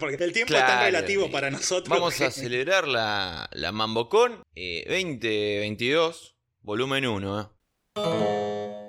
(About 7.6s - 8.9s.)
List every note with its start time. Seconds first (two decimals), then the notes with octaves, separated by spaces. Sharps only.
7.96 G#3
8.04 E3
8.12 A2
8.19 G#2